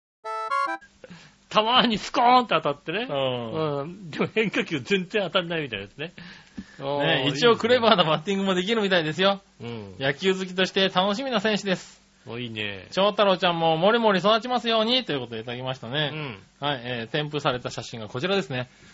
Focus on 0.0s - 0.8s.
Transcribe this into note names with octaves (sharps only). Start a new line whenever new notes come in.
A4 E5
C#5 C6 C#6 F6
E4 G5